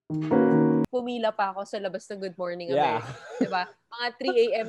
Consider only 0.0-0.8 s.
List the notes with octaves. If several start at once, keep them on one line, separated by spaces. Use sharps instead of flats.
D#3
A#3 C#4 F#4 B4
D#3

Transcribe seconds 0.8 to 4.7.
pumila pa ako sa labas ng Good Morning America. Yeah. Diba? Mga 3 a.m.